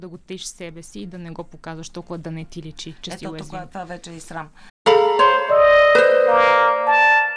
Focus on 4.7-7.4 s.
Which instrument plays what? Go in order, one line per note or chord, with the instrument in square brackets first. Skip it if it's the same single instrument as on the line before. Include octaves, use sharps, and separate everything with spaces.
[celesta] G#4 A#5 [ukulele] A4 F5 B5
[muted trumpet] C5 [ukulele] C#5
[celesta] D5 E6 [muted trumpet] D#5
[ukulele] B4 C5
[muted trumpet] A#3
A5